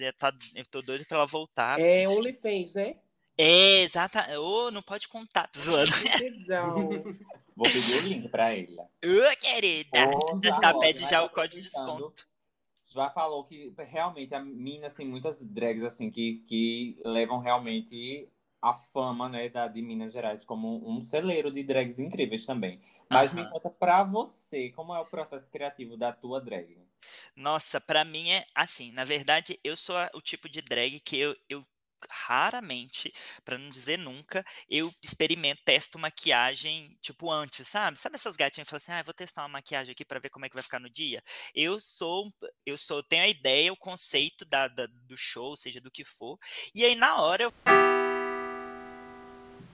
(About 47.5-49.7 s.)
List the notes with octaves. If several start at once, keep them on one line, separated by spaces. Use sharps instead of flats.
B3 E4 G4